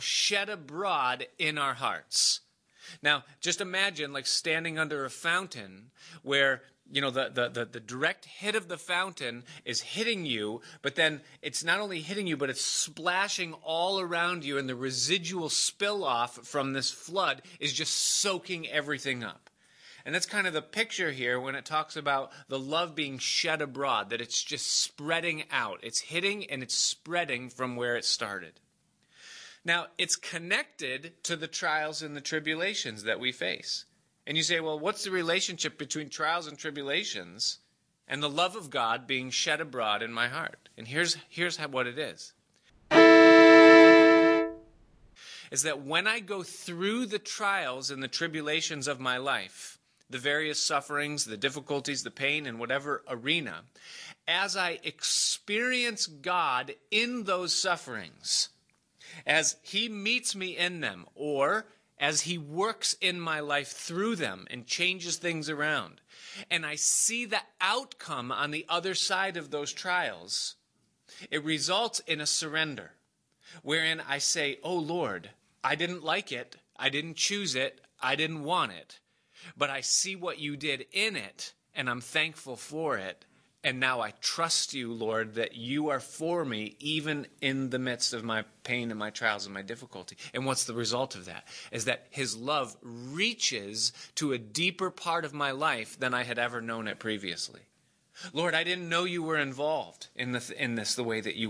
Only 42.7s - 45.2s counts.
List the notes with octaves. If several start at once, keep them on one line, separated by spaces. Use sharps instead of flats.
E4 A4